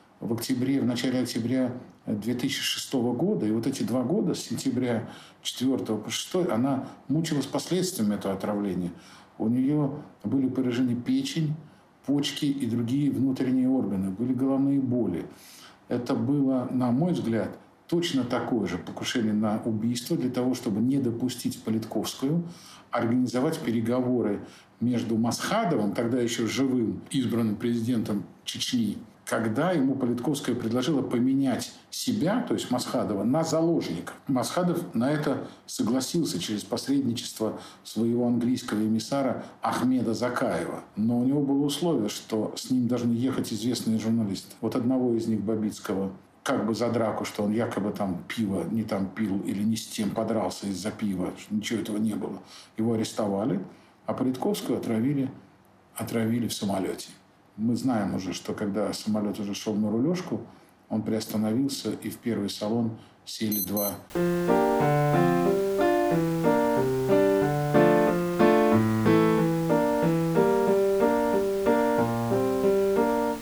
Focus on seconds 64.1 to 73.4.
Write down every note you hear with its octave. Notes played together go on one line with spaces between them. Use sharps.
F3
A#3 D4 G4
D3
F3 C4 F4
G3
D4 F4
E3
A#3 D4
C3
G3 D4
D3
F3 A3 D4 F4
F3
A3 D4 F4
A2
E3 A3 E4
E3
A#3 D4
E3
G3 A#3
G3
A#3 D4
G3
A#3 D4
A#2
G3 C4
G3
A#3 D4